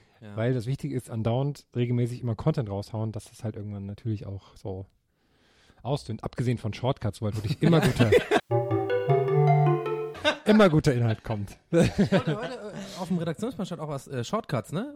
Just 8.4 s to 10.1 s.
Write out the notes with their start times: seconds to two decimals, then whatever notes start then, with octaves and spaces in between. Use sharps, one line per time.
8.51 A#2 G4
8.70 A2 G4
8.90 B4
9.08 C#3 G4
9.28 D3 G4
9.47 F5
9.66 F4
9.86 A4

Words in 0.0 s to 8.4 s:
Ja. weil das Wichtige ist, andauernd regelmäßig immer Content raushauen, dass das halt irgendwann natürlich auch so ausdünnt, abgesehen von Shortcuts, wo halt wirklich immer guter,